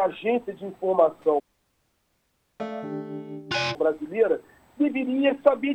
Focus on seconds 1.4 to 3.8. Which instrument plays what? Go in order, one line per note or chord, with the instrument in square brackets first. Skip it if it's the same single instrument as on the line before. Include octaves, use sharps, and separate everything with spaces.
[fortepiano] A3 [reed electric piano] D5 E5 F5
[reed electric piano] D#3 D4 G4
[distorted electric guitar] F4 G#5 [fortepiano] D5 F#6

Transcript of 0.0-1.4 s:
a agência de informação